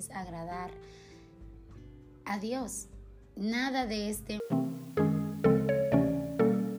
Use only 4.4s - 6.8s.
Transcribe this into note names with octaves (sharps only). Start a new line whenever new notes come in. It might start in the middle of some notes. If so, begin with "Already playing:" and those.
Already playing: A#4
C3 E3 A3 C4
F#2 D#3 G#3 C#4 G#4
D2 C#3 F3 G#3 C4 A4
C#5
D2 C3 E3 A3 C#4 D5
B2 G3 A#3 C#4 A4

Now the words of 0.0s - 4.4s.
es agradar a Dios. Nada de este